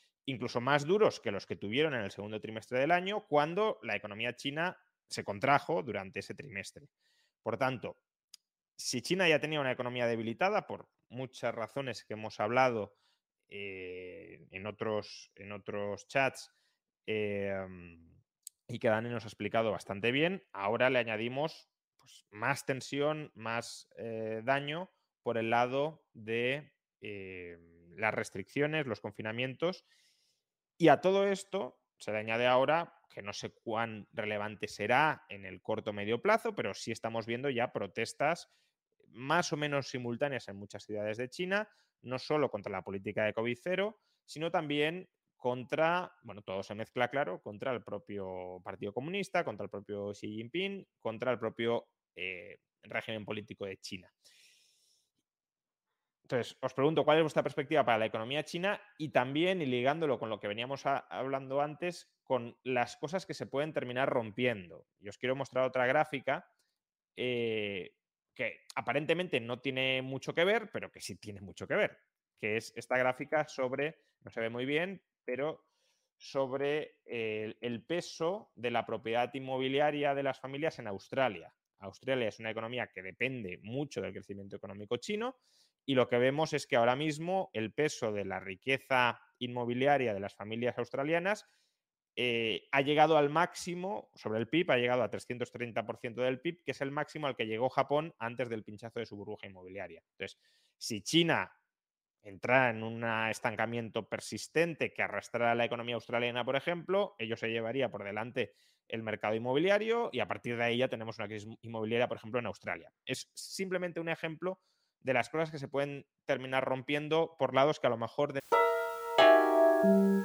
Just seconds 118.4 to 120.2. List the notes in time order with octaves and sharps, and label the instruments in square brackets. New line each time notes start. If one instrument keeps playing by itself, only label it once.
[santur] A#4 E5
[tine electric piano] D#4 F#4 G4 [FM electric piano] E5 [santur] G#5
[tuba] G3